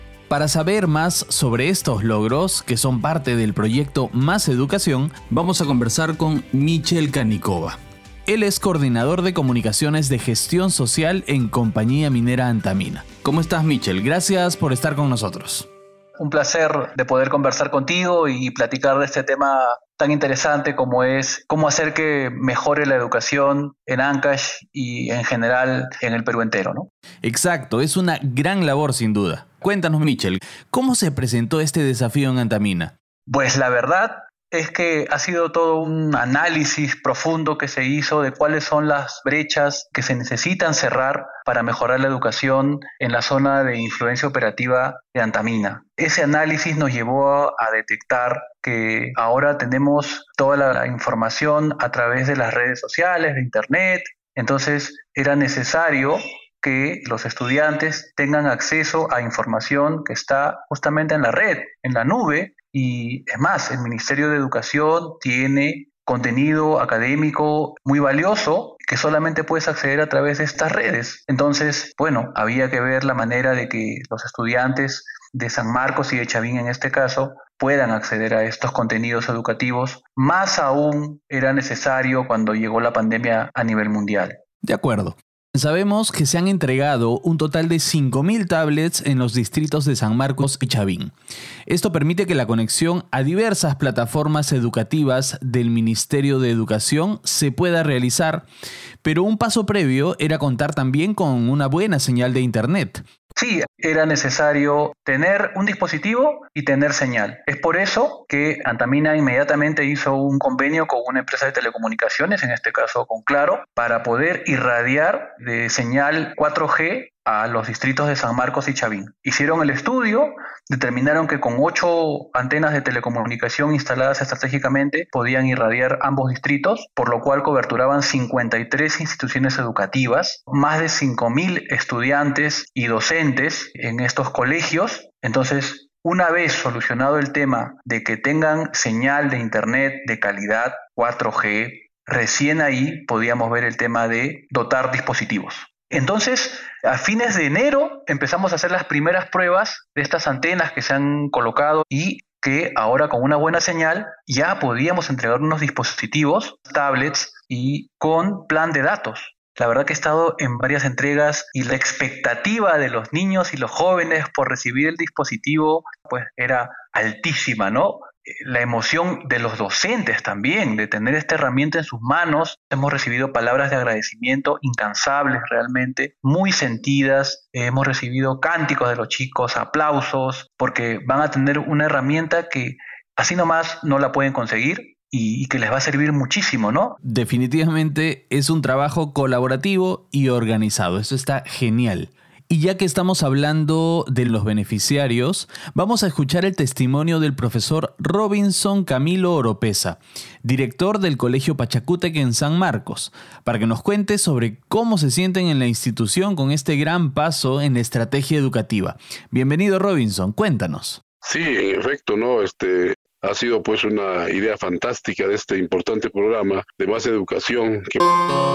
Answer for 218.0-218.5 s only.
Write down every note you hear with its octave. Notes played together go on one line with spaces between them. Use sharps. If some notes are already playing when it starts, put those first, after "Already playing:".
Already playing: F3 C5
C#3